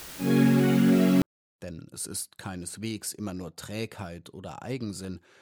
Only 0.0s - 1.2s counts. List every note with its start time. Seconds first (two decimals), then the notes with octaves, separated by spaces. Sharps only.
0.17 C#3 F#3 A#3 C#4 G#5
0.51 F#5
0.86 E5